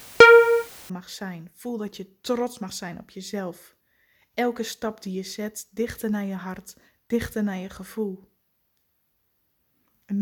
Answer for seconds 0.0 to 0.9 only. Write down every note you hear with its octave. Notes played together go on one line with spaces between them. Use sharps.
A#4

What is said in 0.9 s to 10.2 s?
mag zijn. Voel dat je trots mag zijn op jezelf. Elke stap die je zet, dichter naar je hart, dichter naar je gevoel. En